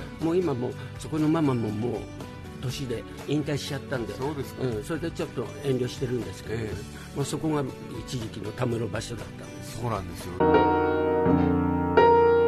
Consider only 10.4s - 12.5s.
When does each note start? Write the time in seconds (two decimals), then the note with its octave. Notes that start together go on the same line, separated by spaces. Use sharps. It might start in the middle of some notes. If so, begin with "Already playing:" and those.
Already playing: F2 D3 D#4 F#4 A#4
10.54 A#4
11.26 F2 D3
11.97 A#4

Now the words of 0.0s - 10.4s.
もう今もうそこのママももう年で引退しちゃったんで。そうですか。ん、それでちょっと遠慮してるんですけど、ね。えまあ、そこが一時期のたむろ場所だったんです。そうなんですよ。